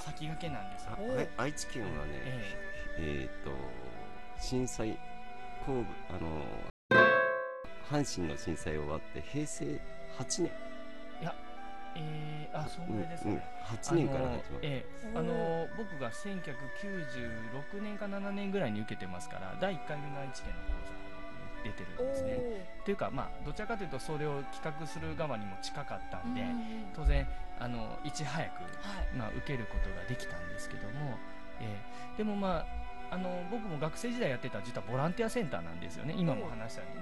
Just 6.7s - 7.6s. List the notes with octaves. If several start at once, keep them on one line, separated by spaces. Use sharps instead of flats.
C5 C#5 E5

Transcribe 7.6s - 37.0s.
阪神の震災終わって平成 8年。えいや えー、あそんぐらいですかうんうんね、8年から始まる、あのええあの僕が1996年か7年ぐらいに受けてますから第1回目の愛知県の講座に 出てるんですね。というかまあどちらかというとそれを企画する側にも近かったんで、うん当然あのいち早くはい。まあ、受けることができたんですけども、えーでもまああの僕も学生時代やってた実はボランティアセンターなんですよね今も話したように。